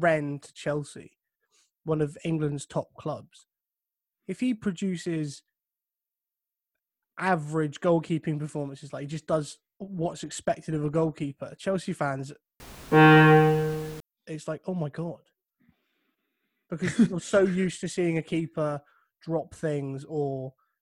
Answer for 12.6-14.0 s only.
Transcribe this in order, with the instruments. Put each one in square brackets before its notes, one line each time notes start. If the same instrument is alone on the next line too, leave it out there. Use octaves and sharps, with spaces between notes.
[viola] D#3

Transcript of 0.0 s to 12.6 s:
rennes to chelsea one of england's top clubs if he produces average goalkeeping performances like he just does what's expected of a goalkeeper chelsea fans